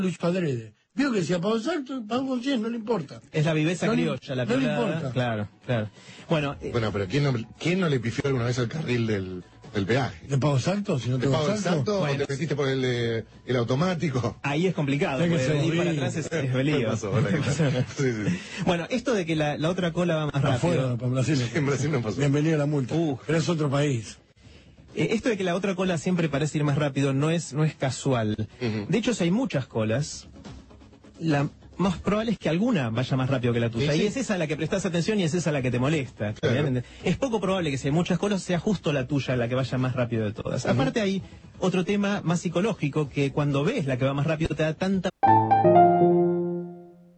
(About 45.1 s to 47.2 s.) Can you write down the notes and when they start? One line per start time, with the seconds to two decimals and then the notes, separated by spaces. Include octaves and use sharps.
45.23 G5
45.26 A2 A5
45.51 G5
45.64 F3 D#5
45.75 F5
46.01 F3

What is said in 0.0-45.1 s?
lo hizo adrede. Vio que decía pago exacto pago con 100, no le importa. Es la viveza No criolla, la no le importa. Claro, claro. Bueno, eh, Bueno, pero ¿quién no, quién no le pifió alguna vez al carril del, del peaje? ¿De pago exacto? Si no ¿De te pago exacto Bueno. o te metiste por el, eh, el automático? ahí es complicado. Bueno, esto de que la, la otra cola va más Afuera, rápido. para Brasil. En Brasil no pasó. Bienvenido a la multa. Uh. Pero es otro país. Eh, esto de que la otra cola siempre parece ir más rápido no es, no es casual. De hecho, si hay muchas colas, la más probable es que alguna vaya más rápido que la tuya. Sí, sí. Y es esa a la que prestas atención y es esa a la que te molesta. Claro. Es poco probable que si hay muchas colas sea justo la tuya la que vaya más rápido de todas. Aparte hay otro tema más psicológico que cuando ves la que va más rápido te da tanta